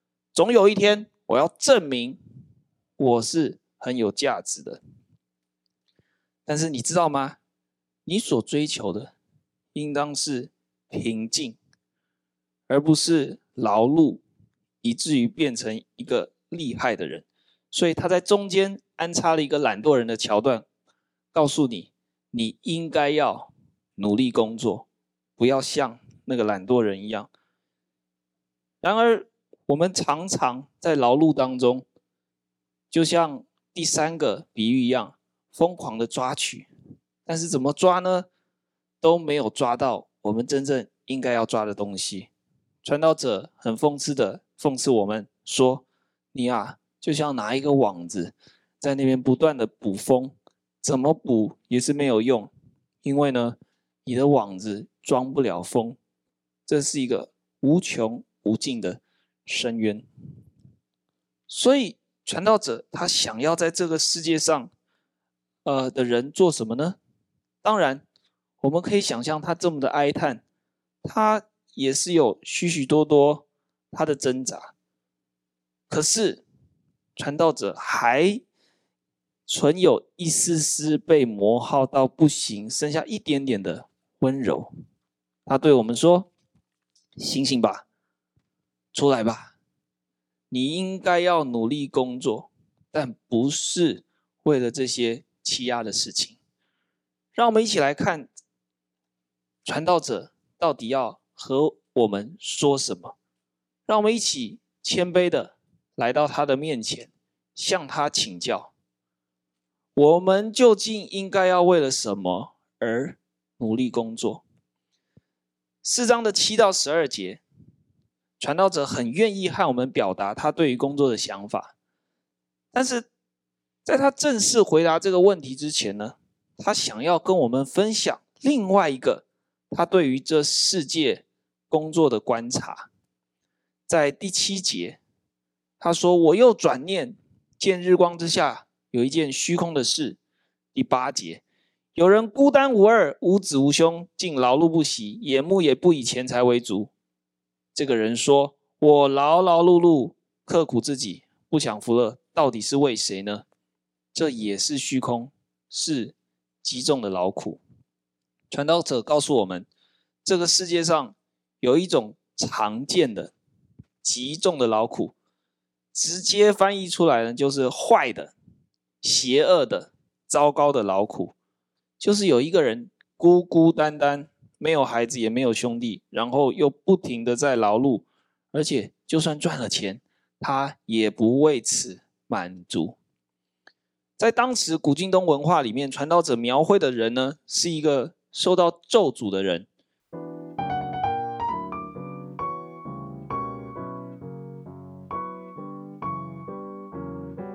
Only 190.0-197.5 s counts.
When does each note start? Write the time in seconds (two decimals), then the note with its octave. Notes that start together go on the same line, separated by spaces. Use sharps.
190.13 E3 B3 D4 F#4 B4
190.58 D2 C#3 F#3 A#3 D4 G5
190.70 F#5
190.81 F#5
190.93 F#5
191.03 A#2 A#3 D4 A#4 G5
191.40 A#5
191.49 D2 D3 F#3 A#3 E4 B5
191.72 D6
191.95 C#3 F#3 B3 D4
192.39 E3 B3 F#4 C#5 C#6
192.85 D2 C#3 E3 G3
193.30 C#2 B2 A#3 C#4 G4 C#6
193.76 B2 F#3 C#4 E4 B4
194.21 C#3 F#3 A#3
194.66 F#2 C#3 F#3
195.11 F#3 B3 E4 B4 E5 C#6
195.56 D3 G3 B3
196.02 F#2 C#3 E3 C#6
196.48 G3 B3 D4 G4
196.92 E2 C#3 F#3 A#3 C#4
197.37 G3 B3 F#4 C#5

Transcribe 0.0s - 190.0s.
总有一天，我要证明我是很有价值的。”但是你知道吗？你所追求的，应当是平静，而不是。劳碌，以至于变成一个厉害的人，所以他在中间安插了一个懒惰人的桥段，告诉你，你应该要努力工作，不要像那个懒惰人一样。然而，我们常常在劳碌当中，就像第三个比喻一样，疯狂的抓取，但是怎么抓呢？都没有抓到我们真正应该要抓的东西。传道者很讽刺的讽刺我们说：“你啊，就像拿一个网子在那边不断的捕风，怎么捕也是没有用，因为呢，你的网子装不了风，这是一个无穷无尽的深渊。所以，传道者他想要在这个世界上，呃，的人做什么呢？当然，我们可以想象他这么的哀叹，他也是有许许多多他的挣扎。可是，传道者还存有一丝丝被磨耗到不行，剩下一点点的温柔。他对我们说：“醒醒吧，出来吧，你应该要努力工作，但不是为了这些欺压的事情。”让我们一起来看，传道者到底要和我们说什么。让我们一起谦卑的来到他的面前，向他请教。我们究竟应该要为了什么而努力工作？四章的七到十二节，传道者很愿意和我们表达他对于工作的想法，但是在他正式回答这个问题之前呢，他想要跟我们分享另外一个他对于这世界工作的观察。在第七节，他说：“我又转念见日光之下。”有一件虚空的事，第八节，有人孤单无二，无子无兄，竟劳碌不息，眼目也不以钱财为足。这个人说：“我劳劳碌碌，刻苦自己，不享福乐，到底是为谁呢？”这也是虚空，是极重的劳苦。传道者告诉我们，这个世界上有一种常见的极重的劳苦，直接翻译出来呢，就是坏的。邪恶的、糟糕的劳苦，就是有一个人孤孤单单，没有孩子，也没有兄弟，然后又不停的在劳碌，而且就算赚了钱，他也不为此满足。在当时古今东文化里面，传道者描绘的人呢，是一个受到咒诅的人，